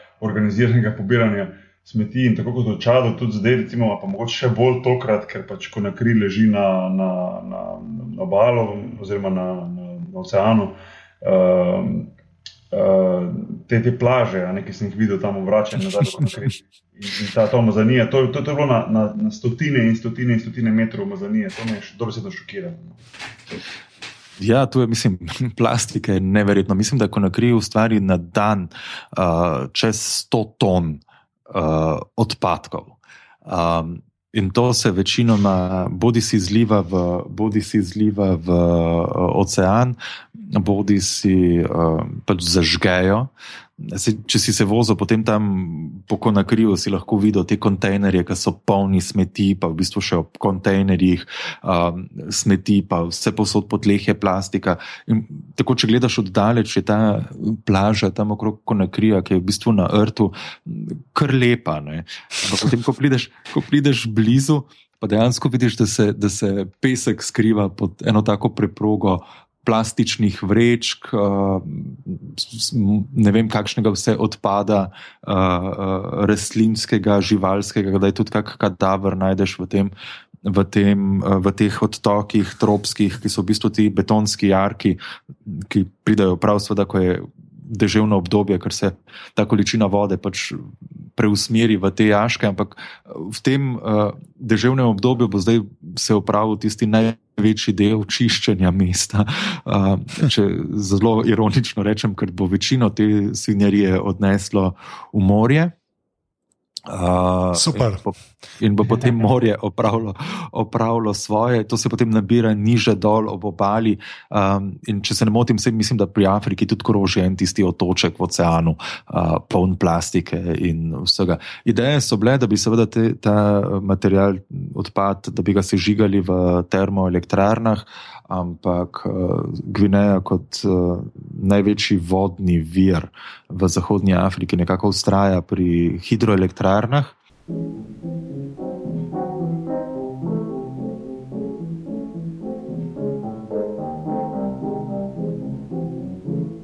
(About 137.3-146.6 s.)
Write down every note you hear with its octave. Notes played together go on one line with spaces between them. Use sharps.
E3 G#3 C#4
A2
E3 C4
C#3
F#3 C4 D#4 F#4
E2
D#3 F#3 C4 F#4
E3
C4 D#4
C3
E3 A3
C3
F#3 A3 C4
C3
F#3 A3 C#4 G#4
E3
A3 C#4
E3
A3 C4 F#4
E2
C#3 G#3 C#4
A2
G#3 D#4 A4 C5
D#2
D#3 A3 C4
C2
C3 D#3 G#3 D#4
C2
C3 E3 G#3 C4
C#2
C3 E3 C4 F#4
F#2
C#3 E3 A3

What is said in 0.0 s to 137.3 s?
organiziranega pobiranja smeti in tako kot v Čadu, tudi zdaj, recimo, pa mogoče še bolj tokrat, ker pač ko na kri leži na, na, na, na obalo oziroma na, na oceanu. Uh, uh, te, te plaže, ne, ki sem jih videl tam vračati nazaj, in, in ta, ta umazanija, to, to, to je bilo na, na, na stotine in stotine in stotine metrov umazanije, to me je dobesedno šokiralo. Ja, tu je, mislim, plastika je neverjetno. Mislim, da ko na kriju ustvari na dan uh, čez 100 ton uh, odpadkov. Um, In to se večinoma bodi si zliva v, bodi si zliva v uh, ocean, bodi si uh, pač zažgejo. Se, če si se vozil potem tam po Konakriju, si lahko videl te kontejnerje, ki so polni smeti, pa v bistvu še ob kontejnerjih um, smeti, pa vse posod po tleh je plastika. In tako, če gledaš oddaleč, je ta plaža tam okrog Konakrija, ki je v bistvu na rtu, kar lepa. Potem, ko prideš, ko prideš blizu, pa dejansko vidiš, da se, da se pesek skriva pod eno tako preprogo plastičnih vrečk, uh, ne vem, kakšnega vse odpada, uh, uh, rastlinskega, živalskega, da je tudi kakšen kadaver najdeš v, tem, v, tem, v teh odtokih, tropskih, ki so v bistvu ti betonski jarki, ki pridajo prav, seveda, ko je deževno obdobje, ker se ta količina vode pač preusmeri v te jaške. Ampak v tem uh, deževnem obdobju bo zdaj se opravil tisti naj največji del čiščenja mesta. Uh, če zelo ironično rečem, ker bo večino te svinjarije odneslo v morje. Uh, Super. In bo, in bo potem morje opravilo, opravilo svoje, to se potem nabira niže dol ob obali. Um, in če se ne motim, se mislim, da pri Afriki tudi kroži en tisti otoček v oceanu, uh, poln plastike in vsega. Ideje so bile, da bi seveda te, ta material odpad, da bi ga sežigali v termoelektrarnah ampak uh, Gvineja kot uh, največji vodni vir v Zahodnji Afriki nekako ustraja pri hidroelektrarnah,